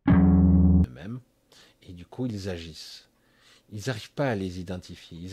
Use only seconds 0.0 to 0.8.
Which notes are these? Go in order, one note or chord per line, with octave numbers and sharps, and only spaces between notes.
E2 F#3 C#4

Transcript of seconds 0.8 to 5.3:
eux-mêmes, et du coup ils agissent. Ils n'arrivent pas à les identifier, ils